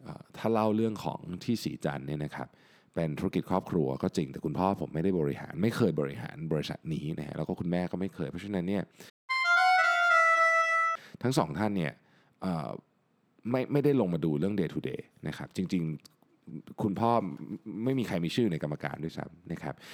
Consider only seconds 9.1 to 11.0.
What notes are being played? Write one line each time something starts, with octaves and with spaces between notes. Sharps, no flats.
C6
F5
F#5
E5
F5
E5
E5
E5